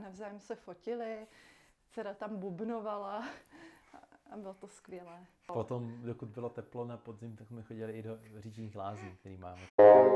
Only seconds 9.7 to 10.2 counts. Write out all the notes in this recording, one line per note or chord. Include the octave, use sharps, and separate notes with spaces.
G#2
C3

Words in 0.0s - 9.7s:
navzájem se fotili. Dcera tam bubnovala a bylo to skvělé. Potom, dokud bylo teplo na podzim, tak jsme chodili i do říčních lázní, který máme